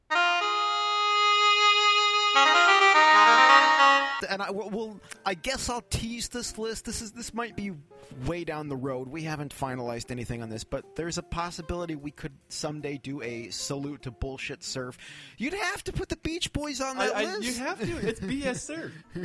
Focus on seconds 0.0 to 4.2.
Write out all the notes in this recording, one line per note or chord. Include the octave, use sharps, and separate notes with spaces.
D#4
F4
G#4
C#4
D#4
F4
G4
G4
D#4
G#3
A#3
C4
C#4
D#4
C#4